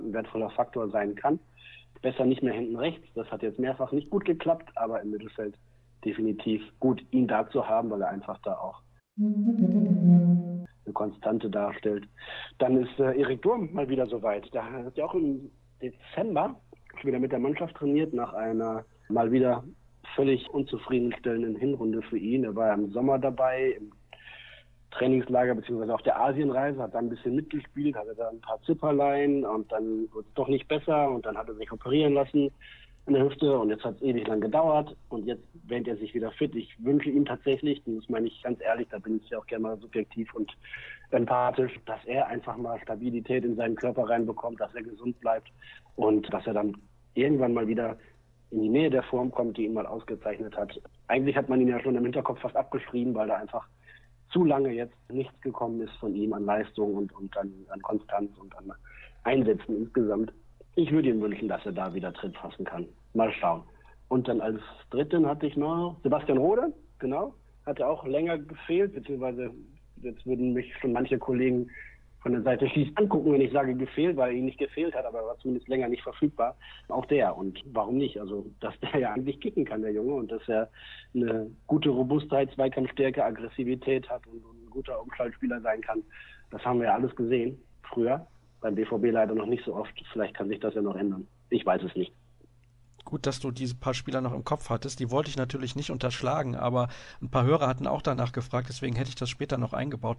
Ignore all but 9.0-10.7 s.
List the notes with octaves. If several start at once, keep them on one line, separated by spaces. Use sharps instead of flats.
G#3
A#3
F#3
G#3
F3
F3